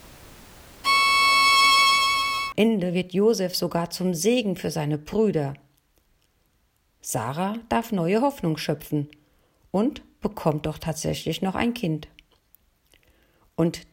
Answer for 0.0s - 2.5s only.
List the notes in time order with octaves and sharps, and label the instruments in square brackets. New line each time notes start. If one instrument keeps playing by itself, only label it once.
[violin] C#6 E6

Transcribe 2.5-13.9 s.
Ende wird Josef sogar zum Segen für seine Brüder. Sarah darf neue Hoffnung schöpfen und bekommt doch tatsächlich noch ein Kind. Und